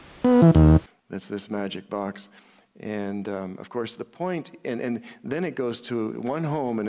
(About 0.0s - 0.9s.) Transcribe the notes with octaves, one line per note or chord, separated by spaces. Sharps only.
B3
E3
D#2